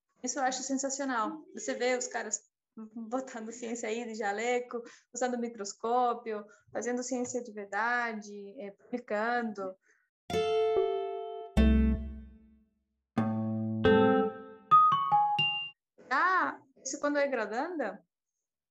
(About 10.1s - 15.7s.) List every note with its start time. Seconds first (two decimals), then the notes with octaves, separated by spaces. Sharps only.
10.30 A4 F5
10.77 G4
11.57 C2 A3
13.18 A2
13.85 G3 G#3 C4 A4
14.71 D#6
14.92 C#6
15.12 G#5
15.39 F7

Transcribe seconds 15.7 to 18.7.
Ah, isso quando é graduanda,